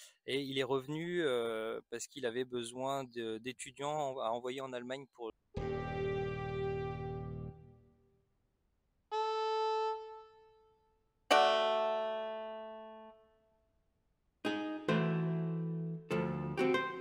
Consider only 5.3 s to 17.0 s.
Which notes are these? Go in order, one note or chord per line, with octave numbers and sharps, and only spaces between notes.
D#1 G2 G4
A4
A3 F#4 D5 F#5
D#4 G#4
E3 A3 F#4 C5
D2 F3 A4
C4 F#4 G4
C5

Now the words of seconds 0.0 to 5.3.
et il est revenu euh, parce qu'il avait besoin d'étudiants à envoyer en Allemagne pour